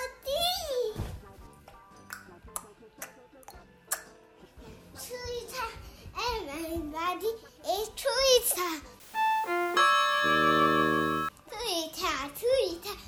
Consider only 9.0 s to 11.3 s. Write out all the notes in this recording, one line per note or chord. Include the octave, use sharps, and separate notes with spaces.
A5
F4
D5 C#6 E6 G#6
D#2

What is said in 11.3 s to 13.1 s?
吹它，吹它，